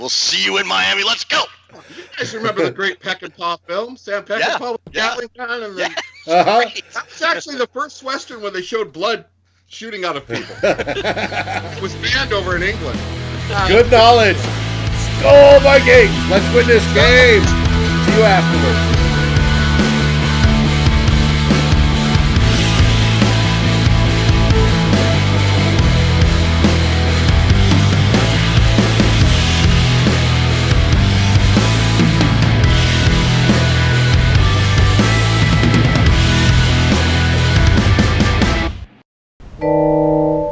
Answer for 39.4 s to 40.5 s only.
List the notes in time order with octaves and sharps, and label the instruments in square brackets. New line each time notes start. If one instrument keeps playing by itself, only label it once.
[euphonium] D#3 [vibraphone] B4 D5 A5